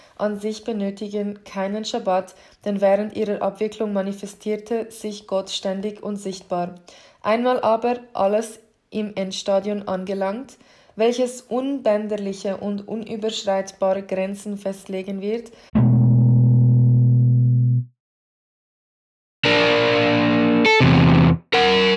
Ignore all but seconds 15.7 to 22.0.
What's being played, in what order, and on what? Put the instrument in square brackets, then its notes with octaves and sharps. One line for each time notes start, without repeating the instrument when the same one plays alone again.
[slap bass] B2 G#3 A3
[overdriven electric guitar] A#3 D4
A4
E2 C3
A#4 F#5